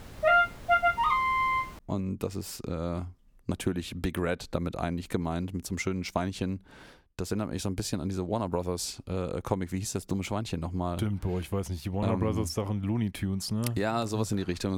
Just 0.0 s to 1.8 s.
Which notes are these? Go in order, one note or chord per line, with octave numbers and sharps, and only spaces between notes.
D#5
F5
F5
F5
A#5
D#6
C6